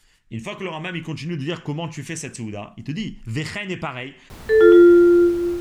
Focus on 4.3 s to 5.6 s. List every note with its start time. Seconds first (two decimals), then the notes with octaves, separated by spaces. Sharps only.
4.49 A4
4.61 F4
4.72 F4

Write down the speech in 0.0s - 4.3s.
Une fois que le Ramam il continue de dire comment tu fais cette Seuda, il te dit, Vechen est pareil,